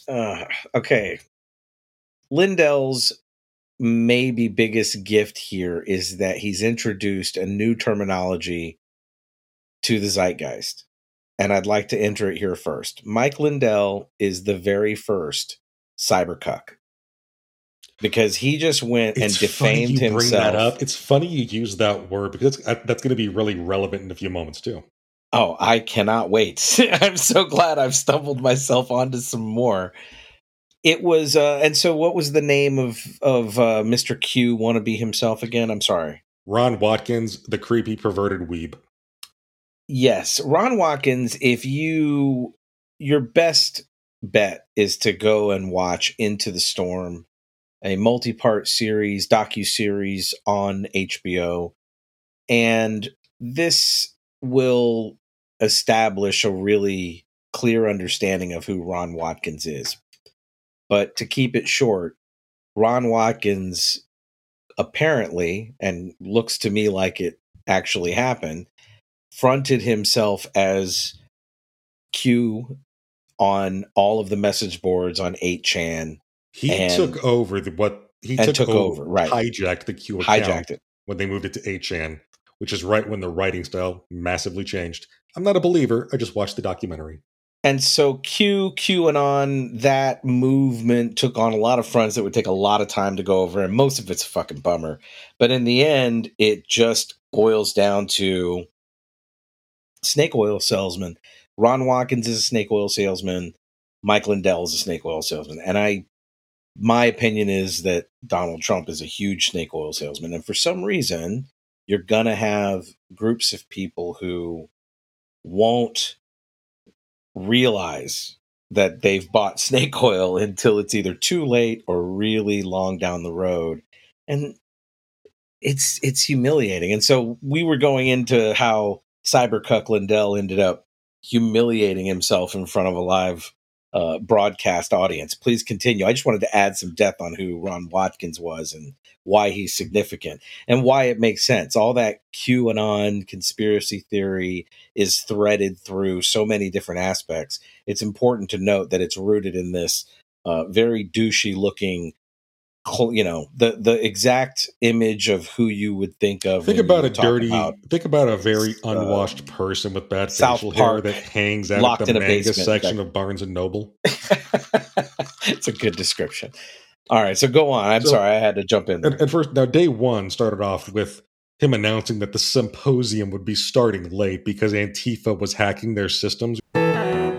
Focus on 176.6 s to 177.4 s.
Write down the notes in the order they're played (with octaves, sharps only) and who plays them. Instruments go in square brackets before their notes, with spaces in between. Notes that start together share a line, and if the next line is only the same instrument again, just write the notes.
[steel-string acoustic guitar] E3 [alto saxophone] A4
[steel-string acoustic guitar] E3 [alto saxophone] A3
[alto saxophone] F#3
[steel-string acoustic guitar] E2